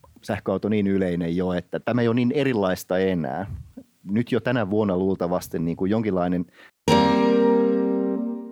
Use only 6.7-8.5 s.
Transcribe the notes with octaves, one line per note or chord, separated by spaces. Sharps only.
G3 A#3 C4 A#4